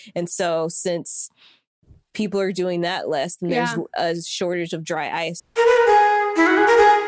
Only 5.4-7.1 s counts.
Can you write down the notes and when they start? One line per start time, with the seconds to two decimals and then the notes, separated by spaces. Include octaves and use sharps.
5.57 A#4
5.66 B4
5.77 A#4
5.86 G#4
6.36 E4
6.47 F#4
6.57 G#4
6.67 A#4
6.77 G#4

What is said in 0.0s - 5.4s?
And so since people are doing that less, then there's a shortage of dry ice.